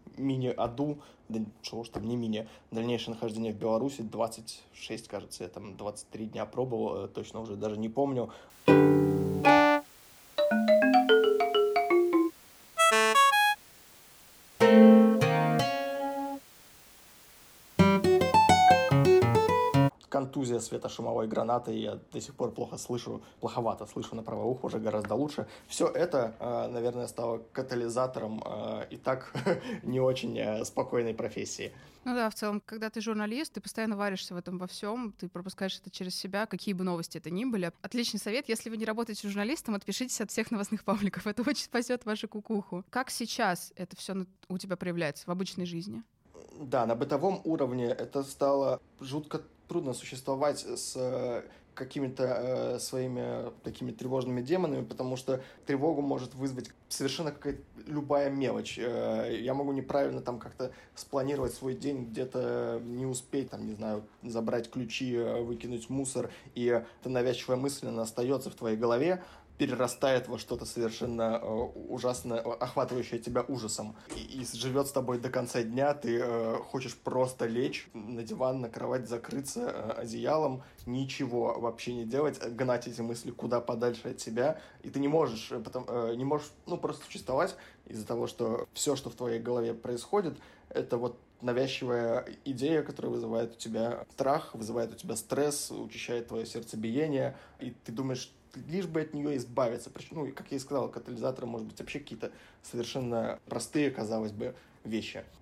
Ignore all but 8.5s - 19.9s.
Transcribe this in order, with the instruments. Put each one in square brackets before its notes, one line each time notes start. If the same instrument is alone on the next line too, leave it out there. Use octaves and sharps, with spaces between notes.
[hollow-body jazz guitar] F#2 G4 B4 [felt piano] D3
[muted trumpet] D4 [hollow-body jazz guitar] F#5 G#5
[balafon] D5
A3
D#5
C4
F#5
A4
G#4
F5
G#4
F5
F4
E4
[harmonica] E5
A3
C#5
G#5
[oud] A3 C4 A#4
D#3 A#3
C#4
[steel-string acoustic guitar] G3
F#4
C5
A5
F#5
C5
C#3
F#4
A#2
A4
B4
C#3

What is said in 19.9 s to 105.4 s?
Контузия светошумовой гранаты, я до сих пор плохо слышу, плоховато слышу на правое ухо, уже гораздо лучше. Все это, э, наверное, стало катализатором э, и так не очень спокойной профессии. Ну да, в целом, когда ты журналист, ты постоянно варишься в этом во всем, ты пропускаешь это через себя, какие бы новости это ни были. Отличный совет, если вы не работаете журналистом, отпишитесь от всех новостных пабликов, это очень спасет вашу кукуху. Как сейчас это все у тебя проявляется в обычной жизни? Да, на бытовом уровне это стало жутко трудно существовать с э, какими-то э, своими такими тревожными демонами, потому что тревогу может вызвать совершенно какая-то любая мелочь. Э, я могу неправильно там как-то спланировать свой день, где-то не успеть, там, не знаю, забрать ключи, э, выкинуть мусор, и эта навязчивая мысль, она остается в твоей голове, перерастает во что-то совершенно э, ужасное, охватывающее тебя ужасом. И, и живет с тобой до конца дня, ты э, хочешь просто лечь на диван, на кровать, закрыться э, одеялом, ничего вообще не делать, гнать эти мысли куда подальше от себя, и ты не можешь, э, потом, э, не можешь, ну, просто существовать из-за того, что все, что в твоей голове происходит, это вот навязчивая идея, которая вызывает у тебя страх, вызывает у тебя стресс, учащает твое сердцебиение, и ты думаешь, лишь бы от нее избавиться. Ну, как я и сказал, катализатором может быть вообще какие-то совершенно простые, казалось бы, вещи.